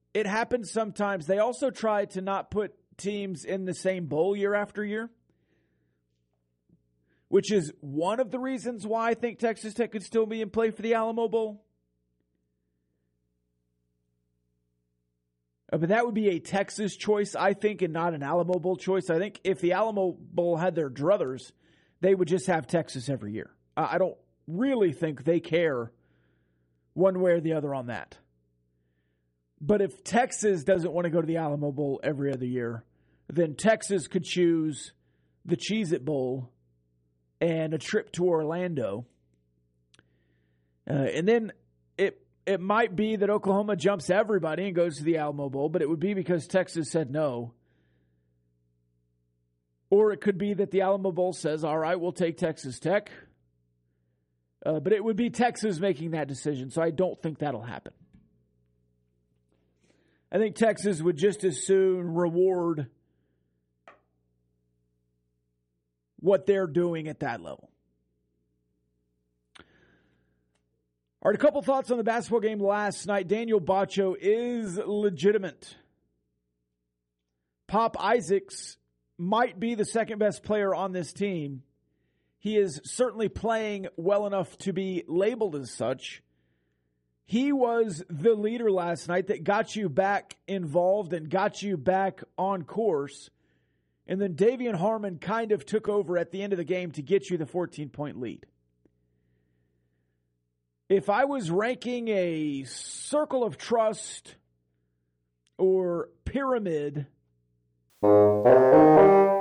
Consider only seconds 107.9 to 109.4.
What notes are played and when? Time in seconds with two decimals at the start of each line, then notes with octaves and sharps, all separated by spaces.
108.03 G#2
108.45 B2
108.50 C3
108.73 D#3
108.97 G3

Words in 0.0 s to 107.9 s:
It happens sometimes. They also try to not put teams in the same bowl year after year which is one of the reasons why I think Texas Tech could still be in play for the Alamo Bowl. Uh, but that would be a Texas choice, I think, and not an Alamo Bowl choice. I think if the Alamo Bowl had their druthers, they would just have Texas every year. I don't really think they care one way or the other on that. But if Texas doesn't want to go to the Alamo Bowl every other year, then Texas could choose the Cheez It Bowl and a trip to Orlando. Uh, and then it it might be that Oklahoma jumps everybody and goes to the Alamo Bowl, but it would be because Texas said no. Or it could be that the Alamo Bowl says, all right, we'll take Texas Tech. Uh, but it would be Texas making that decision, so I don't think that'll happen. I think Texas would just as soon reward what they're doing at that level. All right, a couple thoughts on the basketball game last night. Daniel Batcho is legitimate. Pop Isaacs might be the second best player on this team. He is certainly playing well enough to be labeled as such. He was the leader last night that got you back involved and got you back on course. And then De'Vion Harmon kind of took over at the end of the game to get you the 14 point lead. If I was ranking a circle of trust or pyramid,